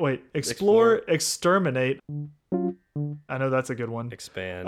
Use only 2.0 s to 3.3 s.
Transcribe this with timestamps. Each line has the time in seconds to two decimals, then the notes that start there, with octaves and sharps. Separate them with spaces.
2.09 D3
2.52 F#3 C#4 F4
2.96 D3